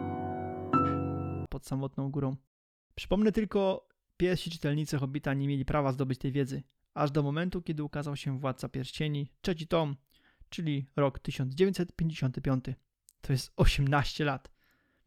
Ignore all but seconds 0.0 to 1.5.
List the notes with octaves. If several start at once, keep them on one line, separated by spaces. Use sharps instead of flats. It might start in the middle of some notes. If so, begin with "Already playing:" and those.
Already playing: G1 F#2 E3 F#5
F#1 F#2 C#3 E3 E6